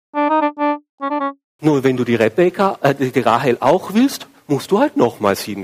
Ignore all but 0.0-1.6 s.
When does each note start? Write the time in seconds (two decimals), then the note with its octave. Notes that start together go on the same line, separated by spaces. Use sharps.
0.15 D4
0.29 D#4
0.41 D4
0.59 D4
1.02 C#4
1.10 D4
1.20 C#4